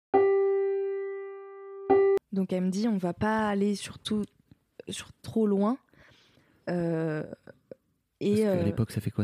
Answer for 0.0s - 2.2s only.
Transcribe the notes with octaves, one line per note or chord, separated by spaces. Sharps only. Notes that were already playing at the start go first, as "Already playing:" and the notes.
G4
G4